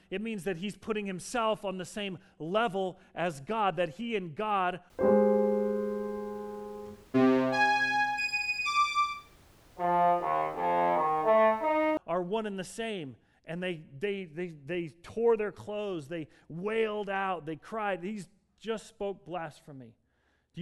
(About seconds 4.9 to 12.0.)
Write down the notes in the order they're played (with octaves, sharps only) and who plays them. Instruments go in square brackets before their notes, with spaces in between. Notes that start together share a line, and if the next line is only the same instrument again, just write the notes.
[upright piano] G#3 G4 C5
[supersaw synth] C3
G#5
D#7
D6
[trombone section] F3
D#2
F2
D#3
A3
D#4